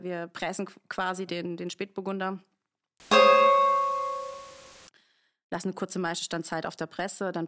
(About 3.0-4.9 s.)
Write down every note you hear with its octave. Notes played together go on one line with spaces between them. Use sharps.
C5 C#5 D#6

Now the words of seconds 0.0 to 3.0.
wir pressen quasi den, den Spätburgunder,